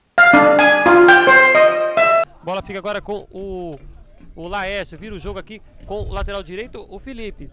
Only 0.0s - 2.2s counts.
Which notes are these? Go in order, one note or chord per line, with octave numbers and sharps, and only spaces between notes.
F5
D4
G#5
F4
G5
C5
D#5
E5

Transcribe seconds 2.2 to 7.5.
Bola fica agora com o, o Laércio. Vira o jogo aqui com o lateral direito, o Felipe.